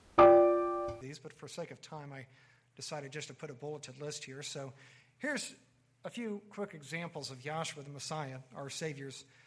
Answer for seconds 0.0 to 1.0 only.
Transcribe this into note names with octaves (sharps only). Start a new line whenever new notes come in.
F4 D5 G5 D6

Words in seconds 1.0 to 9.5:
these, but for sake of time, I decided just to put a bulleted list here. So here's a few quick examples of Yahshua the Messiah, our Savior's